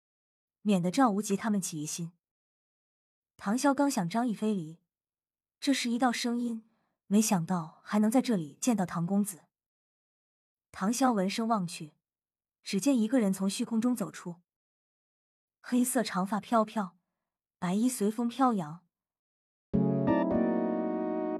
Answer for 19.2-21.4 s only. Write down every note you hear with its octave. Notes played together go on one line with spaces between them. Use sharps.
C#3 F#3 A3 G#4
C4 D#4 E4 D5 A5 A#5
A#3 D#4 F#4 D5